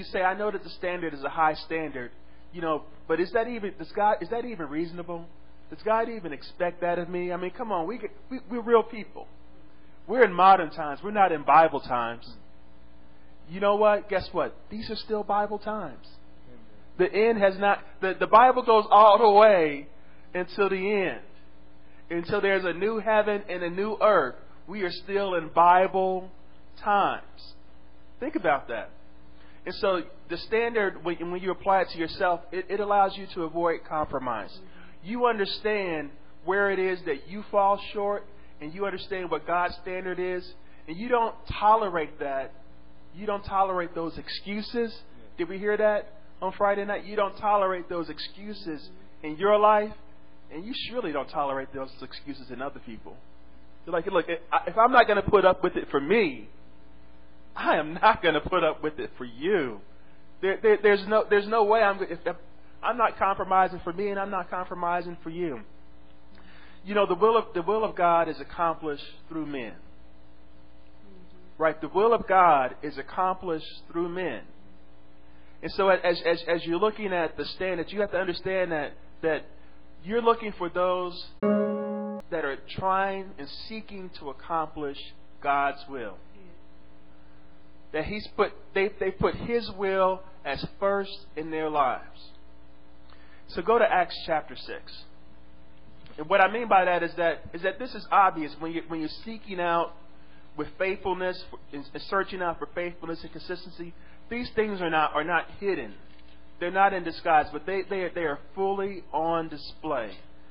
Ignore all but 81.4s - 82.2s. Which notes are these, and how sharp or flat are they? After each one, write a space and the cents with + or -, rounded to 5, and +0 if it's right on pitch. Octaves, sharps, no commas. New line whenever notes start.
G#3 +0 C#5 +5